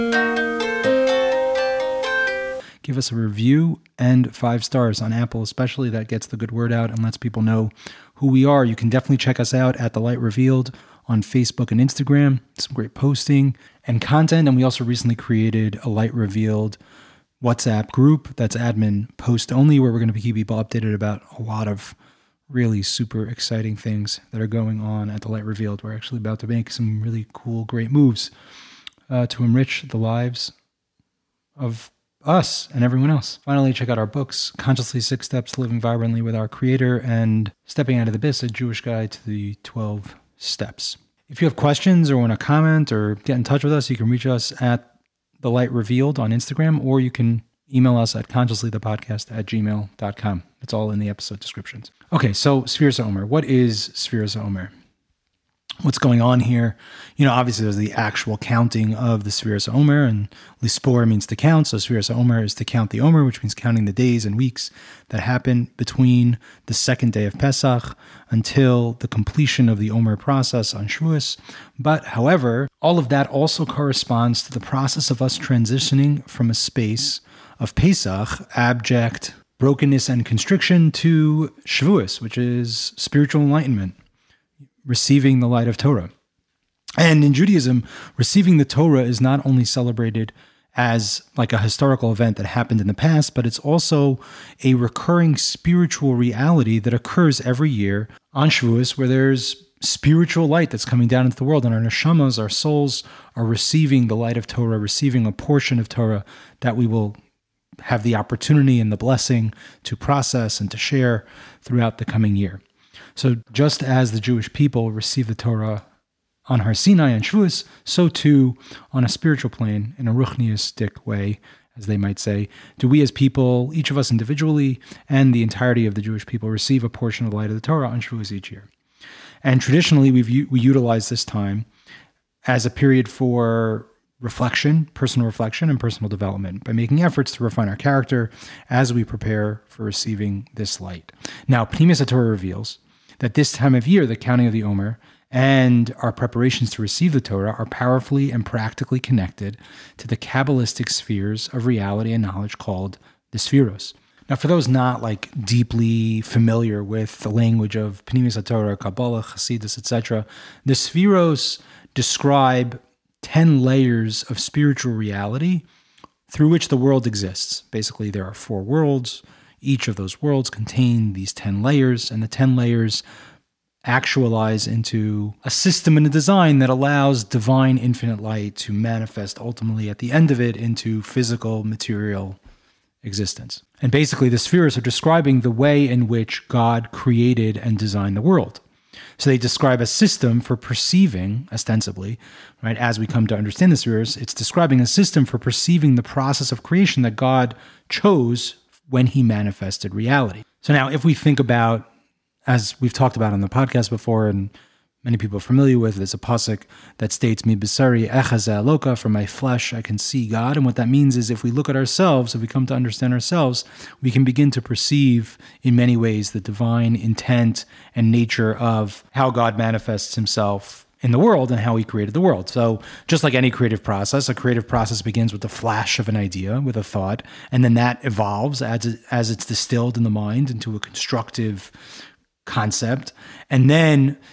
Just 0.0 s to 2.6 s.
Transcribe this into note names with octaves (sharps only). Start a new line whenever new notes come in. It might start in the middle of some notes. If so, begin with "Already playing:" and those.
Already playing: A#3
D#4 F#4
D#4
A4 C5
C4 D#4
F#4 A4
D#4
G4 D5 A5
D#4
A4 C5 G5
G4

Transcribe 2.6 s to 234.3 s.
give us a review, and five stars on Apple, especially. That gets the good word out and lets people know who we are. You can definitely check us out at The Light Revealed on Facebook and Instagram. Some great posting and content. And we also recently created a Light Revealed WhatsApp group that's admin post only, where we're going to keep people updated about a lot of really super exciting things that are going on at the Light Revealed. We're actually about to make some really cool, great moves uh, to enrich the lives of us and everyone else. Finally, check out our books Consciously Six Steps Living Vibrantly with Our Creator and Stepping Out of the Abyss, a Jewish Guide to the 12 Steps. If you have questions or want to comment or get in touch with us, you can reach us at The Light Revealed on Instagram or you can email us at consciouslythepodcast at gmail.com. It's all in the episode descriptions. Okay, so Sfiras Omer. What is Sfiras Omer? What's going on here. You know, obviously there's the actual counting of the Sfiras Omer, and Lispor means to count. So Sfiras Omer is to count the Omer, which means counting the days and weeks that happen between the second day of Pesach until the completion of the Omer process on Shavuos. But however, all of that also corresponds to the process of us transitioning from a space of Pesach, abject brokenness and constriction, to Shavuos, which is spiritual enlightenment receiving the light of Torah. And in Judaism, receiving the Torah is not only celebrated as like a historical event that happened in the past, but it's also a recurring spiritual reality that occurs every year on Shavuos, where there's spiritual light that's coming down into the world, and our neshamas, our souls, are receiving the light of Torah, receiving a portion of Torah that we will have the opportunity and the blessing to process and to share throughout the coming year. So just as the Jewish people received the Torah on Har Sinai and Shavuos, so too on a spiritual plane, in a ruchniistic way, as they might say, do we as people, each of us individually, and the entirety of the Jewish people, receive a portion of the light of the Torah on Shavuos each year. And traditionally, we've, we utilize this time as a period for reflection, personal reflection, and personal development by making efforts to refine our character as we prepare for receiving this light. Now, Pnimis Torah reveals that this time of year, the counting of the Omer, and our preparations to receive the Torah are powerfully and practically connected to the Kabbalistic spheres of reality and knowledge called the Sfiros. Now, for those not like deeply familiar with the language of Pnimis Torah, Kabbalah, Hasidus, etc., the Sfiros describe 10 layers of spiritual reality through which the world exists. Basically, there are four worlds each of those worlds contain these 10 layers, and the 10 layers actualize into a system and a design that allows divine infinite light to manifest ultimately at the end of it into physical material existence. And basically, the spheres are describing the way in which God created and designed the world. So they describe a system for perceiving, ostensibly, right? As we come to understand the spheres, it's describing a system for perceiving the process of creation that God chose when he manifested reality. So now, if we think about, as we've talked about on the podcast before, and many people are familiar with, there's a pasuk that states, "Mi besari loka." From my flesh, I can see God, and what that means is, if we look at ourselves, if we come to understand ourselves, we can begin to perceive, in many ways, the divine intent and nature of how God manifests Himself in the world and how he created the world. So, just like any creative process, a creative process begins with the flash of an idea, with a thought, and then that evolves as it, as it's distilled in the mind into a constructive concept. And then